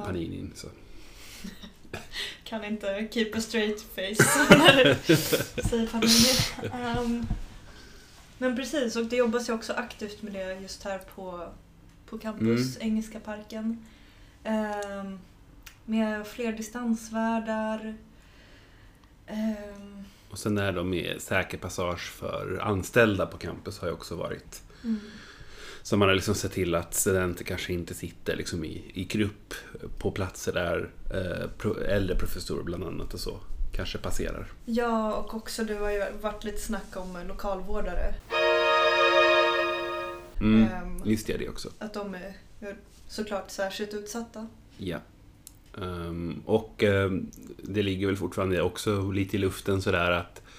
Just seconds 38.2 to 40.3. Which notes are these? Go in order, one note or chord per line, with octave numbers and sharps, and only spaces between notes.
F4 A#4 C#5 D#5 D#6